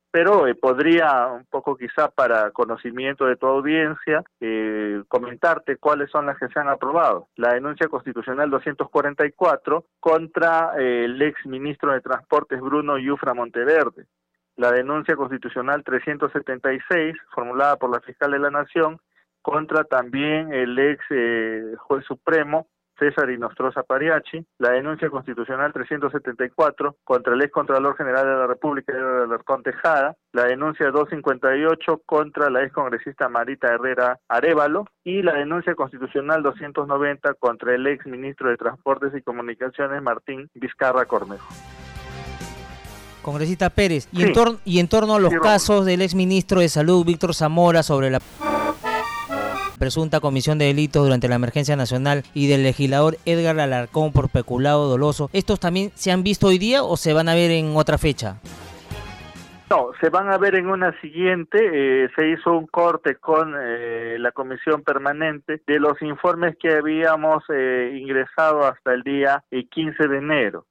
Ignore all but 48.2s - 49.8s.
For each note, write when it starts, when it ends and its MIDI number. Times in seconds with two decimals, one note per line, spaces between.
48.41 48.69 38
48.41 48.69 45
48.41 48.69 62
48.41 48.69 63
48.41 48.69 86
48.85 49.00 59
48.85 49.00 69
48.85 49.00 75
48.85 49.00 76
48.85 49.00 81
48.85 49.00 83
49.02 49.23 82
49.02 49.23 86
49.29 49.53 44
49.29 49.53 61
49.29 49.53 76
49.54 49.67 67
49.54 49.67 86
49.54 49.67 87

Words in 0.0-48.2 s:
Pero podría, un poco quizá para conocimiento de tu audiencia, comentarte cuáles son las que se han aprobado. La denuncia constitucional 244 contra el ex ministro de Transportes Bruno Yufra Monteverde. La denuncia constitucional 376, formulada por la fiscal de la Nación, contra también el ex eh, juez supremo César Inostroza Pariachi, la denuncia constitucional 374 contra el ex Contralor General de la República, Alarcón Tejada, la denuncia 258 contra la ex congresista Marita Herrera Arevalo. Y la denuncia constitucional 290 contra el ex ministro de Transportes y Comunicaciones Martín Vizcarra Cornejo. Congresista Pérez, y, en, y en torno a los casos del ex ministro de Salud, Víctor Zamora, sobre la